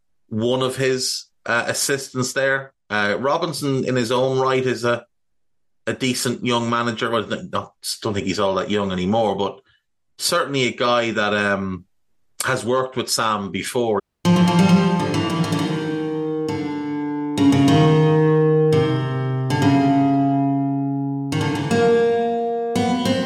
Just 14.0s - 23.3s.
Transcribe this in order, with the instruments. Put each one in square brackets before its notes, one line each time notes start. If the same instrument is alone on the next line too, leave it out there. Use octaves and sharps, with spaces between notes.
[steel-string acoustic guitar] F3
E3
F3
G3
F3
D3
E3
D#3
E3
D3
D#3
D3
C#3
C#3
D#3
C3
D3
C#3
D#3
D3
E3
A#3
B3
C4